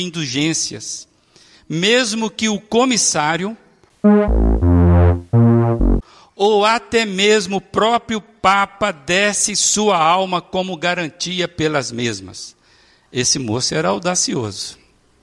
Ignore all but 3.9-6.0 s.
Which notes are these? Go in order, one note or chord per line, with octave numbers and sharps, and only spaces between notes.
G#3
A1
F2
A#2
F#1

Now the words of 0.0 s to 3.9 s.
indulgências mesmo que o comissário